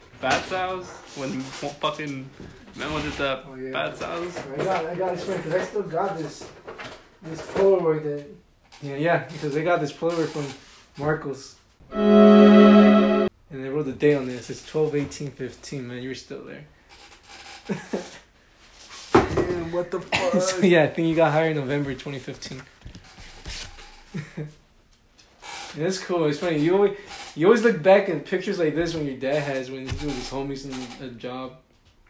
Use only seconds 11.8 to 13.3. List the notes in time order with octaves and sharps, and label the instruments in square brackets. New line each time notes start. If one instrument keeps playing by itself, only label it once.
[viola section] G#3 C#4 F#4 D#5 E5